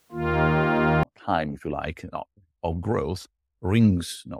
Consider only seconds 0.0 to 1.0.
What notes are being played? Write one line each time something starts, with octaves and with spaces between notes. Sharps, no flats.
D#2 D#3 A#3 F4